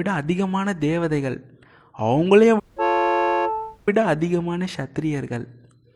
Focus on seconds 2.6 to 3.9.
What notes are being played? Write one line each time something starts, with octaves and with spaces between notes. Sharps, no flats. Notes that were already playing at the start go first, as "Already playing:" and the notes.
F4 A4 C#5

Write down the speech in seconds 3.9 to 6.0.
விட அதிகமான சத்திரியர்கள்